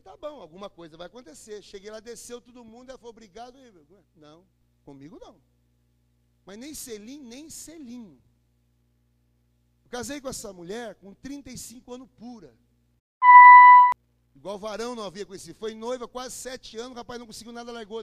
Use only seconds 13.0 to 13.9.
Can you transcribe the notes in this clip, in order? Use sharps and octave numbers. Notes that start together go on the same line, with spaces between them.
B5